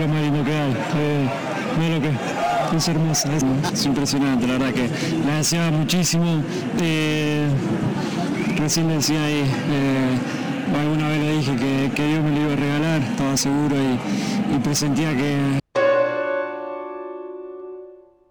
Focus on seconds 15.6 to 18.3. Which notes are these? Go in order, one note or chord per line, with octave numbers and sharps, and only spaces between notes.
D4 F4 F#4 C#5